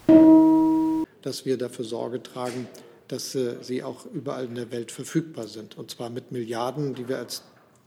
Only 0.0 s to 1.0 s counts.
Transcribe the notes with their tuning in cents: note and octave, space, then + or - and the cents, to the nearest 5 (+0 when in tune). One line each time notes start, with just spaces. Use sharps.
D#4 +40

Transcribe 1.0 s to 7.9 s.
dass wir dafür Sorge tragen, dass äh, sie auch überall in der Welt verfügbar sind. Und zwar mit Milliarden, die wir als